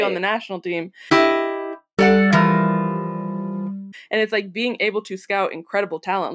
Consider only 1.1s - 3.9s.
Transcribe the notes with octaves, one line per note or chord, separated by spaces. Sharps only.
E4 G4 D#5
G3 A4 D5 F#5
E3 F3 A#4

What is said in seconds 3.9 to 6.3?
and it's like being able to scout incredible talent.